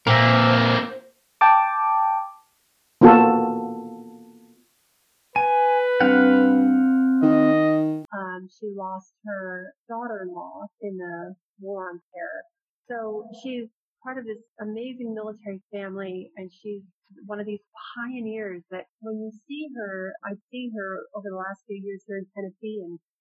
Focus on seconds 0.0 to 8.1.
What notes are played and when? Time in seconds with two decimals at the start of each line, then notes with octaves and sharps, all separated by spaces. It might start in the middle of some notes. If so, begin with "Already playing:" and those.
0.07 A#2 A#3 C4 A#4 C5 E5
1.41 G5 A5 D6
3.01 A#3 B3 F4 F#4 A4
5.36 B4 G#5
6.01 G2 C4 F5 F#5
7.23 D#3 D#5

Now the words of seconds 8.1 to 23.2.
Um, she lost her daughter-in-law in the War on Terror. So she's part of this amazing military family and she's one of these pioneers that when you see her, I've seen her over the last few years here in Tennessee and,